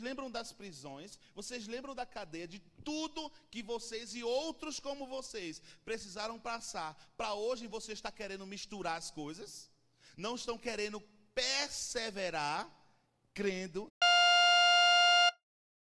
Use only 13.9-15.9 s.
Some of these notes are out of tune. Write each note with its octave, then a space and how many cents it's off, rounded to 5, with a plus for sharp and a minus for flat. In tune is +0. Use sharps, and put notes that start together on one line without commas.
F5 +10